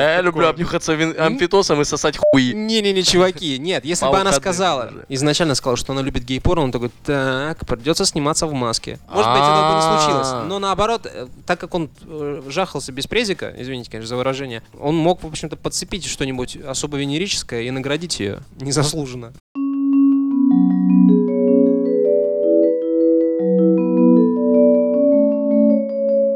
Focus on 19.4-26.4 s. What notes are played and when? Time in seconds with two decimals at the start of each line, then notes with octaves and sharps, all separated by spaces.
19.55 C#4
19.74 C#4
19.93 C#4
20.12 C#4
20.31 B3
20.51 F#3
20.70 F#3
20.90 B3
21.09 G#4
21.28 C#5
21.48 C#4
21.66 G#4
21.85 B4
22.05 D5
22.24 D5
22.43 E4
22.63 B4
22.82 E4
23.00 B4
23.21 B4
23.40 F#3
23.59 E4
23.78 B3
23.97 B3
24.17 A4
24.36 D5
24.54 D5
24.75 D5
24.94 C#4
25.12 A3
25.32 C#4
25.51 A3
25.70 C#5
25.89 C#5
26.09 C#5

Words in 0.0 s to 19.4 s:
А я такое. люблю обнюхаться амфитосом и сосать хуи. Не-не-не, чуваки, нет, если бы она сказала, изначально сказала, что она любит гей-порно, он такой, так, придется сниматься в маске. Может быть, этого бы не случилось. Но наоборот, э, так как он э, жахался без презика, извините, конечно, за выражение, он мог, в общем-то, подцепить что-нибудь особо венерическое и наградить ее незаслуженно.